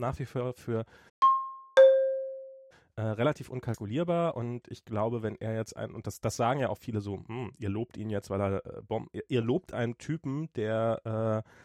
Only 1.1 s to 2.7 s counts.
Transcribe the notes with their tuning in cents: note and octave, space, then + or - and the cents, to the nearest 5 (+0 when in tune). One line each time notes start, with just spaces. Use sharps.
C6 +35
C5 +30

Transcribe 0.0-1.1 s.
nach wie vor für